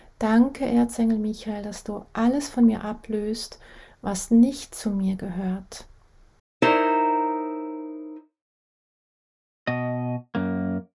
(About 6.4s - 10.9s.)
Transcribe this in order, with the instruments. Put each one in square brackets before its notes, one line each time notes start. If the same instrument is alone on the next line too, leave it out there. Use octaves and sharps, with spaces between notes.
[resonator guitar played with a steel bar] D#4 E4 A#4 C5 C#5
[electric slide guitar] B2 D#5
F#2 A#3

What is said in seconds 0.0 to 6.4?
Danke, Erzengel Michael, dass du alles von mir ablöst, was nicht zu mir gehört